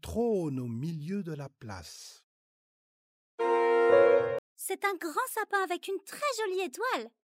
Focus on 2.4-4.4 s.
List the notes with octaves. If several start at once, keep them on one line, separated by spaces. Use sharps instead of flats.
C4 F4 A#4
B4 C#5